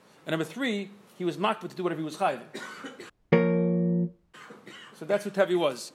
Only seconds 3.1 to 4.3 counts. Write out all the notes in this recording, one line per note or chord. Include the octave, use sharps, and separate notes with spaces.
F3 A#3 A#4 C#5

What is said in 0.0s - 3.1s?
And number three, he was makbid to do whatever he was chayiv.